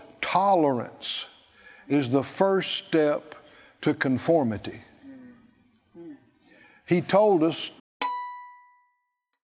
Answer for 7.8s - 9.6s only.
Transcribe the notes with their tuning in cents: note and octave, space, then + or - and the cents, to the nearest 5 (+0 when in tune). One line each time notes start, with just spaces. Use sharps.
B5 -5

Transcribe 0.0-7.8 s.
tolerance is the first step to conformity. He told us